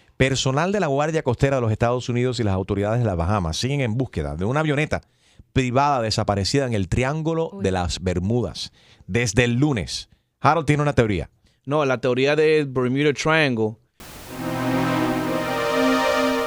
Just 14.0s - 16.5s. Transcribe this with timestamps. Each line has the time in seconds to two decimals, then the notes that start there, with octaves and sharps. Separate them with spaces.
14.24 B2 E3 C4 D#4
15.15 C4 A#4 D5 D#5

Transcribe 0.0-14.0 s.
Personal de la Guardia Costera de los Estados Unidos y las autoridades de las Bahamas siguen en búsqueda de una avioneta privada desaparecida en el Triángulo de las Bermudas desde el lunes. Harold tiene una teoría. No, la teoría del Bermuda Triangle